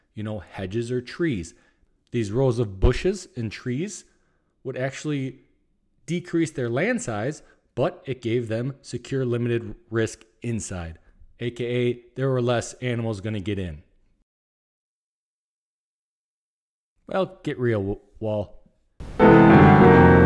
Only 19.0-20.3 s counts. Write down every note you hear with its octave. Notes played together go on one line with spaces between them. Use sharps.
C3 E3 G#3 B3 A4
F#2 D3 G3
F2 C3 D#3 F#3 A#3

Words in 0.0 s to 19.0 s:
you know, hedges or trees. These rows of bushes and trees would actually decrease their land size, but it gave them secure limited risk inside, aka there were less animals going to get in. Well, get real, Wahl.